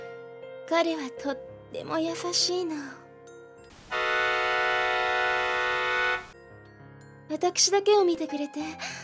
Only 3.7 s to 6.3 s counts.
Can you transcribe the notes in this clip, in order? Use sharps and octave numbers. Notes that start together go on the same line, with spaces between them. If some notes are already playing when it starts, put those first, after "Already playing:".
F#4 A4 B4 D#5 F5 F#5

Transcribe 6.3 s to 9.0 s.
私だけを見てくれて